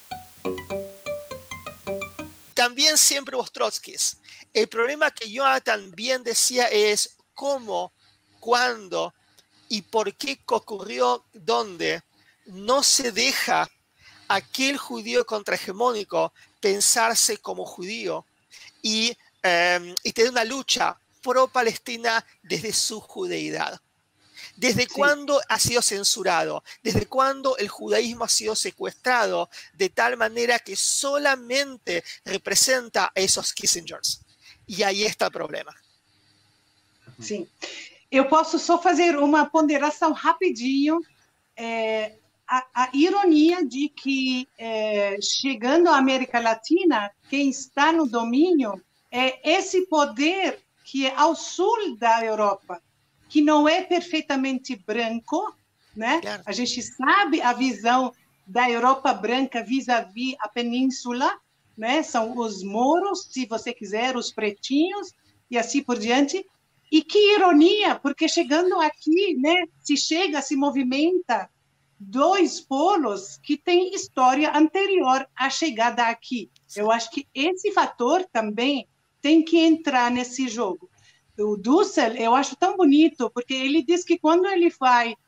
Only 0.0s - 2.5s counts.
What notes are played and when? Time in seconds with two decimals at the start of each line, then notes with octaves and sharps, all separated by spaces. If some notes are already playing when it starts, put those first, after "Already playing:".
0.11 F#5
0.45 F#2
0.58 B5
0.70 G3
1.06 D5
1.31 C5
1.51 C6
1.67 D#5
1.87 G3
2.02 D6
2.19 D#4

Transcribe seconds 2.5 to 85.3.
también siempre hubo Trotskys. El problema que yo también decía es cómo, cuándo y por qué ocurrió dónde no se deja aquel judío contrahegemónico pensarse como judío y, eh, y tener una lucha pro-palestina desde su judeidad. ¿Desde cuándo ha sido censurado? ¿Desde cuándo el judaísmo ha sido secuestrado de tal manera que solamente representa a esos Kissingers? E aí está o problema. Sim. Eu posso só fazer uma ponderação rapidinho. É, a, a, ironia de que, é, chegando à América Latina, quem está no domínio é esse poder que é ao sul da Europa, que não é perfeitamente branco, né? Claro. A gente sabe a visão da Europa branca vis-à-vis -vis a península, né? São os moros, se você quiser, os pretinhos e assim por diante. E que ironia, porque chegando aqui, né, se chega, se movimenta dois polos que têm história anterior à chegada aqui. Eu acho que esse fator também tem que entrar nesse jogo. O Dussel, eu acho tão bonito, porque ele diz que quando ele vai